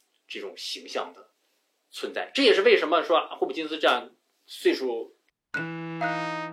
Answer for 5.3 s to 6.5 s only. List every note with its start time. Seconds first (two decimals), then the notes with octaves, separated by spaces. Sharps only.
5.54 E3 F#6 E7
6.01 D#4 F5 F#6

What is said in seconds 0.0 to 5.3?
这种形象的存在，这也是为什么说霍普金斯这样岁数